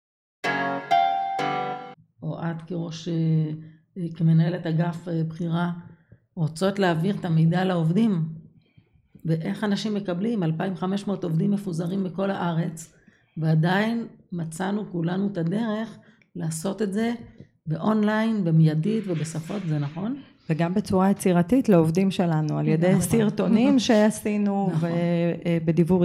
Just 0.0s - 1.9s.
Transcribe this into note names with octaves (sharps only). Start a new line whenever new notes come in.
F#2 C#3 F#3 A#3 C#4
F5 G5
F2 D3 G3 B3